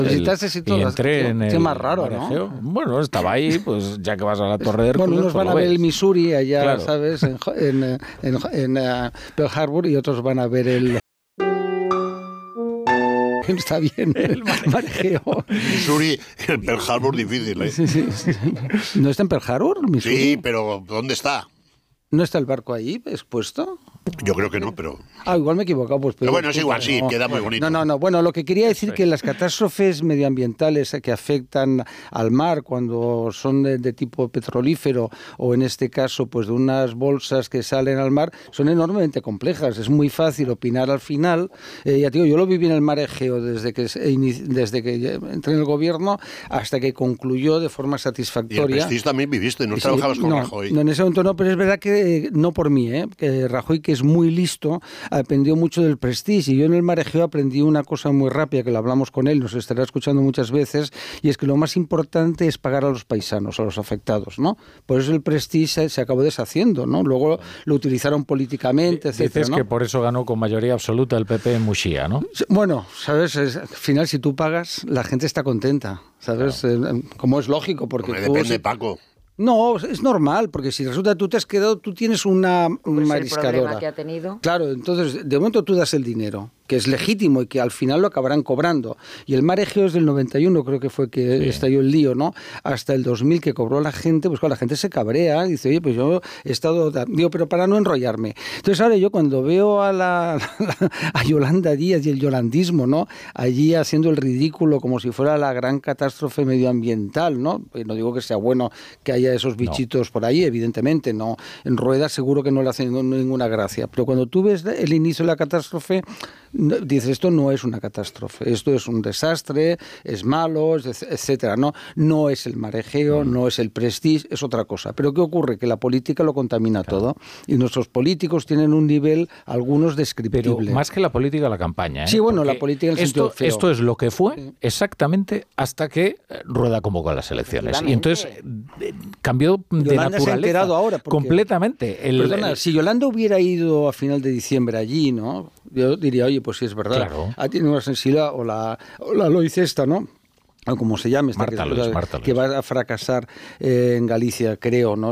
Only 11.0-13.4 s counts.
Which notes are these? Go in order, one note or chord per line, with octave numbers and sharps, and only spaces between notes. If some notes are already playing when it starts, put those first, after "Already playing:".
F#3 G4
D6
A#3
B2 A5 A6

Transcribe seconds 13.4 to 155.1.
Está bien, el marejeo. Missouri, el Pearl Harbor difícil, ¿eh? ¿No está en Pearl Harbor, Missouri? Sí, pero ¿dónde está? ¿No está el barco ahí expuesto? Yo creo que no, pero... Ah, igual me he equivocado. Pues, pero bueno, es igual, sí, queda muy bonito. No, no, no. Bueno, lo que quería decir que las catástrofes medioambientales que afectan al mar cuando son de, tipo petrolífero o en este caso pues de unas bolsas que salen al mar son enormemente complejas. Es muy fácil opinar al final. Eh, ya digo, yo lo viví en el mar Egeo desde que, desde que entré en el gobierno hasta que concluyó de forma satisfactoria. Y el también viviste, no trabajabas con Rajoy. No, en ese momento no, pero es verdad que eh, no por mí, ¿eh? que Rajoy, que es muy listo, aprendió mucho del prestige. Y yo en el marejeo aprendí una cosa muy rápida, que lo hablamos con él, nos estará escuchando muchas veces, y es que lo más importante es pagar a los paisanos, a los afectados, ¿no? Por eso el prestige se, acabó deshaciendo, ¿no? Luego lo utilizaron políticamente, etc. Dices que por eso ganó con mayoría absoluta el PP en Muxía, ¿no? Bueno, sabes, al final si tú pagas, la gente está contenta, ¿sabes? Eh, Como es lógico, porque... depende, Paco. No, es normal, porque si resulta tú te has quedado, tú tienes una mariscadora. que ha tenido. Claro, entonces de momento tú das el dinero que es legítimo y que al final lo acabarán cobrando. Y el mar Egeo es del 91, creo que fue que estalló el lío, ¿no? Hasta el 2000 que cobró la gente, pues claro, la gente se cabrea, dice, oye, pues yo he estado, digo, pero para no enrollarme. Entonces ahora yo cuando veo a, la, a Yolanda Díaz y el yolandismo, ¿no? Allí haciendo el ridículo como si fuera la gran catástrofe medioambiental, ¿no? Pues no digo que sea bueno que haya esos bichitos por ahí, evidentemente, ¿no? En ruedas seguro que no le hacen ninguna gracia, pero cuando tú ves el inicio de la catástrofe, dices, esto no es una catástrofe, esto es un desastre, es malo, etcétera. No, no es el marejeo, mm. no es el prestige, es otra cosa. Pero ¿qué ocurre? Que la política lo contamina todo y nuestros políticos tienen un nivel, algunos descriptible. Pero más que la política, la campaña. ¿eh? Sí, bueno, la política en el esto, feo. Esto es lo que fue exactamente hasta que Rueda convocó las elecciones. Y entonces eh, cambió de naturaleza. ahora. completamente. perdona, si Yolanda hubiera ido a final de diciembre allí, ¿no? Yo diría, oye, pues sí es verdad. Claro. Ha tenido una sensibilidad, o la, o la Loicesta, ¿no? o como se llame, esta que, va a fracasar eh, en Galicia, creo, ¿no?